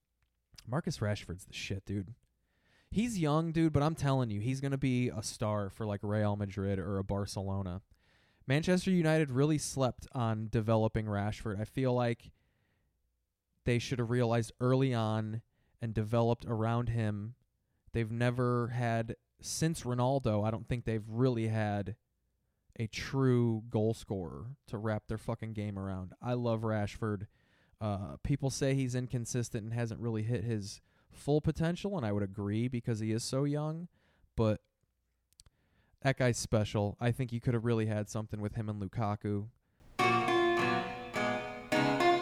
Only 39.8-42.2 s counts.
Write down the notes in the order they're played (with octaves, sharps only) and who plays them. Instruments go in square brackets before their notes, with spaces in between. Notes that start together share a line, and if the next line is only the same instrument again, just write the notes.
[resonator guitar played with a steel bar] A#2 F3 A#3 F#4
F4
A#2 F#3 B3
A#2 G#3 B3
C#3 G#3 B3 D#4
F4